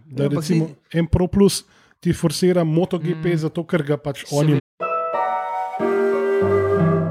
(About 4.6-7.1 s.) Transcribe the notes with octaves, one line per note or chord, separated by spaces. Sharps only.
B4 E5 E6
D5 F#5 A#5 B5
A#3 D#4 F4 G4
C#5
G1 G2
E3 G3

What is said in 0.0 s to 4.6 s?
Da Ja, ampak recimo en Pro Plus ti forsira MotoGP, mm. zato ker ga pač oni Seveda.